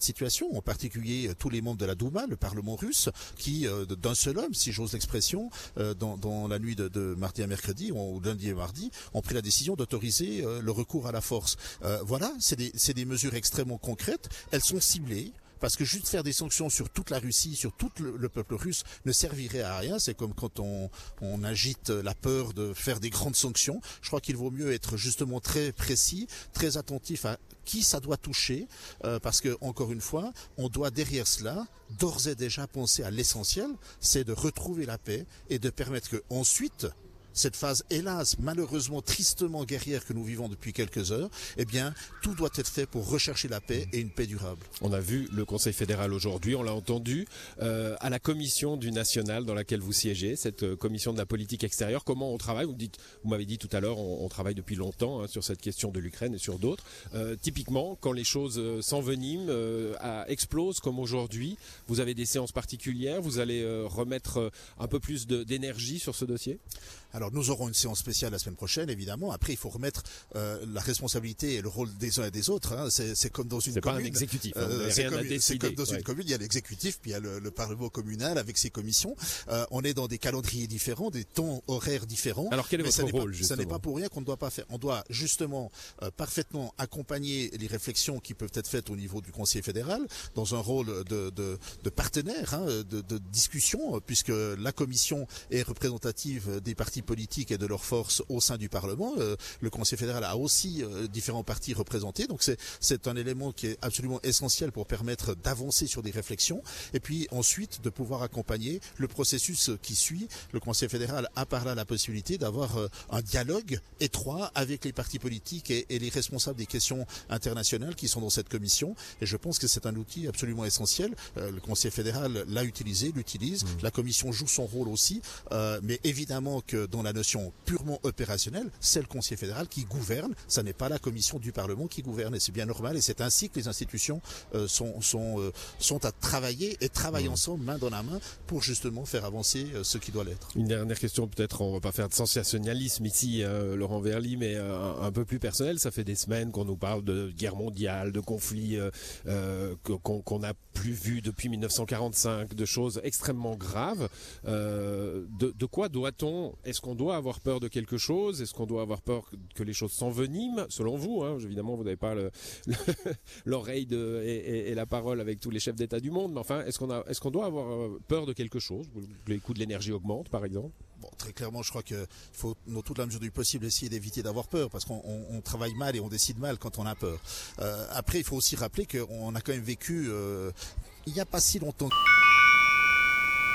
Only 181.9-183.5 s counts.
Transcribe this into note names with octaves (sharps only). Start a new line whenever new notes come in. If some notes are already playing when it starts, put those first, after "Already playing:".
D6 F#7
F#6 C#7
D6 D#7
D7
F#6 C#7
D7
D6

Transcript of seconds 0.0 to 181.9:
situation, en particulier tous les membres de la Douma, le Parlement russe, qui d'un seul homme, si j'ose l'expression, dans, la nuit de, de, mardi à mercredi ou lundi et mardi, ont pris la décision d'autoriser le recours à la force. voilà, c'est des, des mesures extrêmement concrètes. Elles sont ciblées. Parce que juste faire des sanctions sur toute la Russie, sur tout le, peuple russe, ne servirait à rien. C'est comme quand on, on, agite la peur de faire des grandes sanctions. Je crois qu'il vaut mieux être justement très précis, très attentif à qui ça doit toucher, euh, parce que encore une fois, on doit derrière cela d'ores et déjà penser à l'essentiel, c'est de retrouver la paix et de permettre que ensuite cette phase, hélas, malheureusement, tristement guerrière que nous vivons depuis quelques heures, eh bien, tout doit être fait pour rechercher la paix et une paix durable. On a vu le Conseil fédéral aujourd'hui, on l'a entendu, euh, à la commission du national dans laquelle vous siégez, cette euh, commission de la politique extérieure. Comment on travaille? Vous dites, vous m'avez dit tout à l'heure, on, on, travaille depuis longtemps hein, sur cette question de l'Ukraine et sur d'autres. Euh, typiquement, quand les choses euh, s'enveniment, euh, explosent comme aujourd'hui, vous avez des séances particulières. Vous allez euh, remettre un peu plus d'énergie sur ce dossier? Alors nous aurons une séance spéciale la semaine prochaine, évidemment. Après, il faut remettre la responsabilité et le rôle des uns et des autres. Hein. C'est comme dans une c'est pas un exécutif. Hein, c'est comme, comme, dans ouais. une commune, il y a l'exécutif, puis il y a le, le, Parlement communal avec ses commissions. Euh, on est dans des calendriers différents, des temps horaires différents. Alors quel est votre rôle pas, Ça n'est pas pour rien qu'on ne doit pas faire. On doit justement euh, parfaitement accompagner les réflexions qui peuvent être faites au niveau du Conseil fédéral dans un rôle de, de, de partenaire, hein, de, de, discussion, puisque la Commission est représentative des partis politiques et de leurs forces au sein du Parlement. Euh, le Conseil fédéral a aussi euh, différents partis représentés, donc c'est un élément qui est absolument essentiel pour permettre d'avancer sur des réflexions et puis ensuite de pouvoir accompagner le processus qui suit. Le Conseil fédéral a par là la possibilité d'avoir euh, un dialogue étroit avec les partis politiques et, et, les responsables des questions internationales qui sont dans cette commission et je pense que c'est un outil absolument essentiel. Euh, le Conseil fédéral l'a utilisé, l'utilise, mmh. la commission joue son rôle aussi, euh, mais évidemment que dans la notion purement opérationnelle, c'est le Conseil fédéral qui gouverne, ça n'est pas la commission du Parlement qui gouverne et c'est bien normal et c'est ainsi que les institutions euh, sont, sont, euh, sont à travailler et travaillent mmh. ensemble main dans la main pour justement faire avancer euh, ce qui doit l'être. Une dernière question, peut-être on va pas faire de sensationnalisme ici, euh, Laurent Verly, mais euh, un, peu plus personnel. Ça fait des semaines qu'on nous parle de guerre mondiale, de conflits qu'on qu n'a plus vu depuis 1945, de choses extrêmement graves. De, de, quoi doit-on Est-ce qu'on doit avoir peur de quelque chose? Est-ce qu'on doit avoir peur que les choses s'enveniment? Selon vous, hein, évidemment, vous n'avez pas l'oreille et, la parole avec tous les chefs d'État du monde. Mais enfin, est-ce qu'on a, est-ce qu'on doit avoir peur de quelque chose? Les coûts de l'énergie augmentent, par exemple? Très clairement, je crois qu'il faut, dans toute la mesure du possible, essayer d'éviter d'avoir peur, parce qu'on on, on travaille mal et on décide mal quand on a peur. Euh, après, il faut aussi rappeler qu'on a quand même vécu euh, il n'y a pas si longtemps